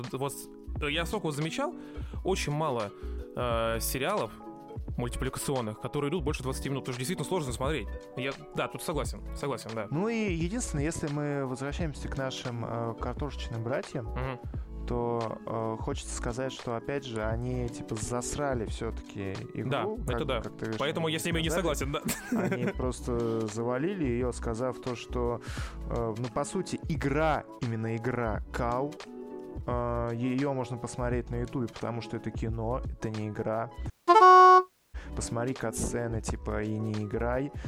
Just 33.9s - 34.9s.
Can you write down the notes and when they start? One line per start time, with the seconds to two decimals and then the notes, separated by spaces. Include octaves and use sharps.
34.08 F4
34.15 A4
34.21 F#4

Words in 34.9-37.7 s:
Посмотри кат-сцены, типа, и не играй.